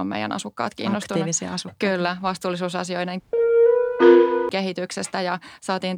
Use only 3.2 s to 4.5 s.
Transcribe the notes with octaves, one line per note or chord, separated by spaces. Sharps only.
A#4
B4
C4 F4 A#4 B4